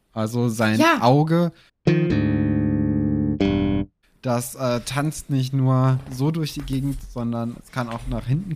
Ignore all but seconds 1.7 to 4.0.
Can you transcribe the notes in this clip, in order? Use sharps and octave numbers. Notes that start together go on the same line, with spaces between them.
D#3 F3
D2 G#2
E1 G2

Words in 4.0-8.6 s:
das äh, tanzt nicht nur so durch die Gegend, sondern es kann auch nach hinten